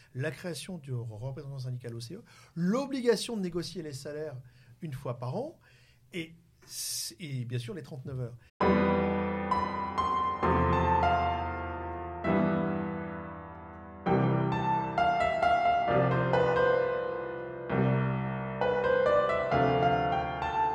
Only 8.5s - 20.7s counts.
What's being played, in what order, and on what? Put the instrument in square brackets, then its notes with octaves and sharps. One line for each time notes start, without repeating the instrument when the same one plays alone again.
[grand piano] F2 E3 G3 B3 B5
B5
C6
E2 C3 F3 A3 C6
A5
F5
G2 E3 G3 B3 E5
C2 C3 E3 G3 G5
A5
F5
E5
F5
F5
C2 C3 F3 D5
C5
B4
C5
C2 C3 G3
B4
C5
D5
E5
D2 C3 F3 F5
F5
G5
A5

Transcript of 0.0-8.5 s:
la création du représentant syndical OCE, l'obligation de négocier les salaires une fois par an, et et bien sûr les 39 heures.